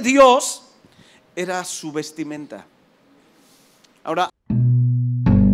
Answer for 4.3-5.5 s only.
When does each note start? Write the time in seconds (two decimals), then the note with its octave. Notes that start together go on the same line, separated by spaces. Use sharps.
4.50 B2
5.26 G1